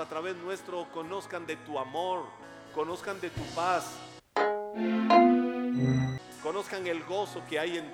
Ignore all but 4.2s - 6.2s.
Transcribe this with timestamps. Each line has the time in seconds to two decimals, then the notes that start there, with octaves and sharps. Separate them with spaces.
4.36 G#3
4.72 A3 C4 F4
5.10 B3 F4
5.71 D#2 C3 B6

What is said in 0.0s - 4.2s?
a través nuestro conozcan de tu amor, conozcan de tu paz,